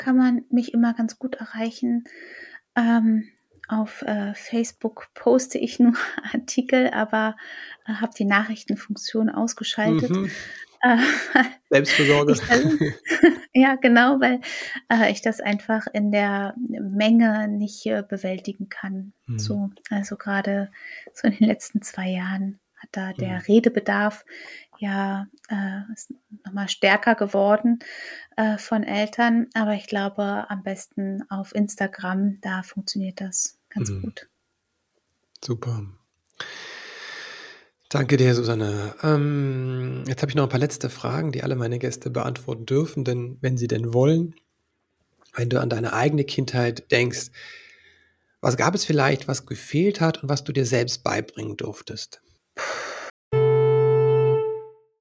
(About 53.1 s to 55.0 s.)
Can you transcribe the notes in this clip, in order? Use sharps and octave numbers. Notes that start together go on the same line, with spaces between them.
C3 A4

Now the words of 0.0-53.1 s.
kann man mich immer ganz gut erreichen. Ähm, auf äh, Facebook poste ich nur Artikel, aber äh, habe die Nachrichtenfunktion ausgeschaltet. Mhm. Äh, Selbstversorge. ich, ja, genau, weil äh, ich das einfach in der Menge nicht äh, bewältigen kann. Mhm. So, also gerade so in den letzten zwei Jahren hat da der Mhm. Redebedarf ja äh, ist nochmal stärker geworden äh, von Eltern. Aber ich glaube, am besten auf Instagram, da funktioniert das ganz Mhm. gut. Super. Danke dir, Susanne. Ähm, jetzt habe ich noch ein paar letzte Fragen, die alle meine Gäste beantworten dürfen, denn wenn sie denn wollen, wenn du an deine eigene Kindheit denkst, was gab es vielleicht, was gefehlt hat und was du dir selbst beibringen durftest?